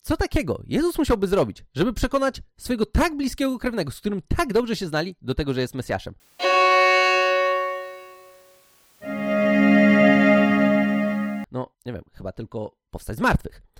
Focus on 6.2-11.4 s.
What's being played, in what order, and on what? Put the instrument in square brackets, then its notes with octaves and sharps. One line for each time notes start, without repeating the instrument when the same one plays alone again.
[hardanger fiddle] F#4 C#5
[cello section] G#3 C#4 D#5 F5